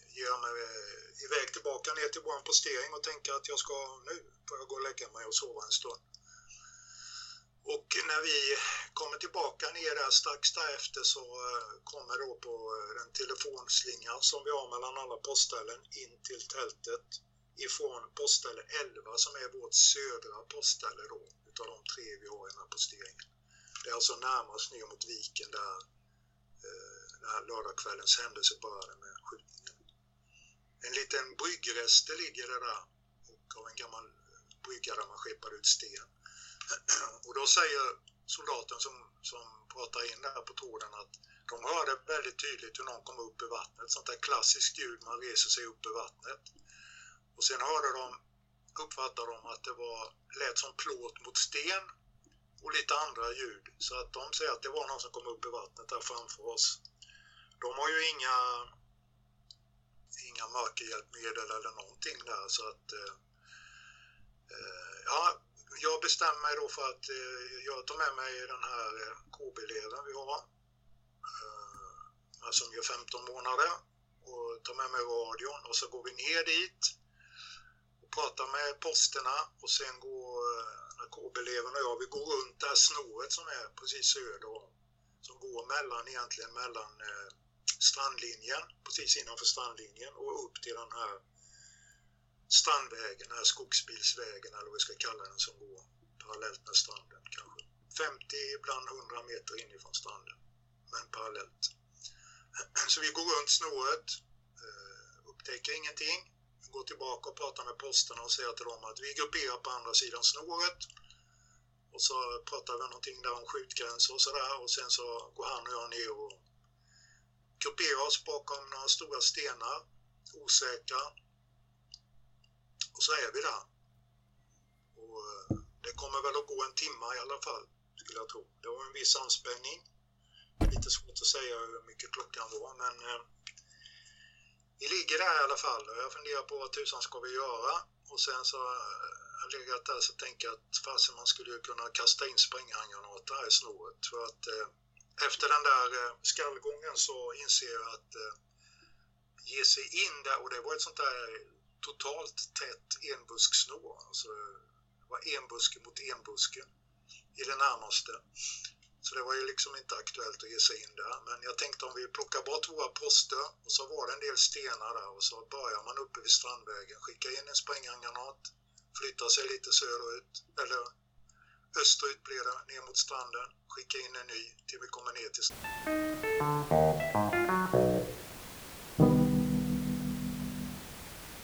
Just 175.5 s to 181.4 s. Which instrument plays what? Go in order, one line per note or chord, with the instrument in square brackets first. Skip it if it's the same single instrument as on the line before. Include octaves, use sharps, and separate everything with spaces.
[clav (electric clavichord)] A5
D#4
A4
D3
D#2
E5
G#2
F4
F#3
B1
[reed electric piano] C2 D#3 G3 B3